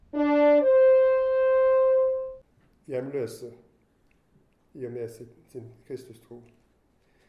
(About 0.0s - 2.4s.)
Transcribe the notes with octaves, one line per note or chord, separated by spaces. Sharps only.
D4
C5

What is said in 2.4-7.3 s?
hjemløse i og med sin, sin Kristustro.